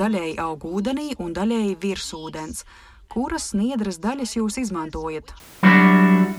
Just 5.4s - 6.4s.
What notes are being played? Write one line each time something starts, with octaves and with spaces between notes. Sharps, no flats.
F#3 G3 D4 E4 F#4